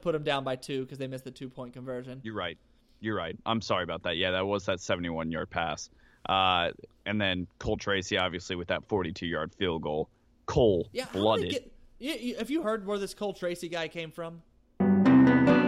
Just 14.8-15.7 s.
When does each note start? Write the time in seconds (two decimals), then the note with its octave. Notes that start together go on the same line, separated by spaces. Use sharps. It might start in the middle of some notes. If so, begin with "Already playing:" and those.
Already playing: G2 F#3 B3
15.05 E2 C3 E3 C4
15.27 B3
15.47 F#3 B3 D4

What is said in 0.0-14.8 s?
put them down by two because they missed the two point conversion. You're right. You're right. I'm sorry about that. Yeah, that was that 71 yard pass. Uh, and then Cole Tracy, obviously, with that 42 yard field goal. Cole yeah, blooded. You, you, have you heard where this Cole Tracy guy came from?